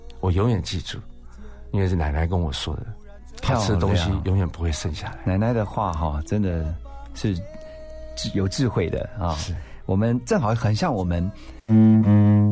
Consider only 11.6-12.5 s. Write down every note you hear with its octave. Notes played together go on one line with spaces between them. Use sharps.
A2
G#2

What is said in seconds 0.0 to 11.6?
我永远记住，因为是奶奶跟我说的，好吃的东西永远不会剩下来。奶奶的话哈，真的是有智慧的啊。是我们正好很像我们